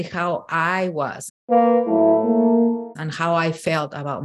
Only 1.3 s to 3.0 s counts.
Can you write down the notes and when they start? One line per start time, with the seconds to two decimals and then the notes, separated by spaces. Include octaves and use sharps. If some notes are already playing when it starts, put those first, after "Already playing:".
1.50 A#3 B4
1.87 A2 F#3 A3 E4
2.25 A#3